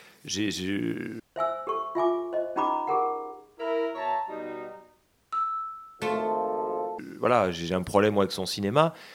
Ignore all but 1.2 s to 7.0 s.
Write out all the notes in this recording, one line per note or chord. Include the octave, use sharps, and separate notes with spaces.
C5 E5 G#5 E6
G4 A4 C#6
F4 E5 G#5 D6
C5 D#5
C#4 D#4 G4 A#5 B5 D6
G4 G#4 A#4 F#5
E4 A#4
B2 C#5 E5 A5 A#5
B2 F#3 G3 D#4
E6
G#1 F3 A3 F4 A4